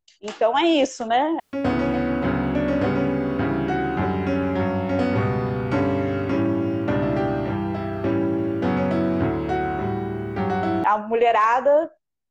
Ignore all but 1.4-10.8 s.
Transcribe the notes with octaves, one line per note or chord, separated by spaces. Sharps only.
C#4
D2 C#3 E3 B3
C#4
B3
C#4
D2 C#3 F#3 B3
D4
C#4
D2 C#3 G3 B3
C#4
D2 C#3 E3 G3
F#4
F#2 D3 G3
C#4
G2 F#3
C#4
B3
C#2 B2 G3
G2 D3 G3 C#4
A2 E3 G3 C#4
C#2 B2 G3 D4
E4
G4
G2 E3 G3
E4
A2 E3 G3 C#4
F#2 C#3 F#3 B3
C#4
E4
D2 D3 F#3
F#4
A2 G3
G2 F#3 G4
F#4
E4